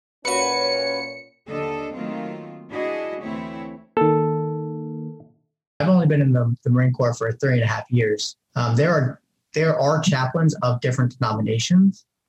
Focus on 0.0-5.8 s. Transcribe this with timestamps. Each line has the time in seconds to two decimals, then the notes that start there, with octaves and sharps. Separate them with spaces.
0.25 A#2 C#4 F#4 B4 C#5 C#7
1.48 D#2 D3 D4 A4 D#5
1.94 D#3 F#3 A3 A#3 C4 F4
2.70 D4 E4 F#4 G#4 D#5
3.22 D2 E3 A3 C4 E4 C#5
3.97 D#3 A#3 A4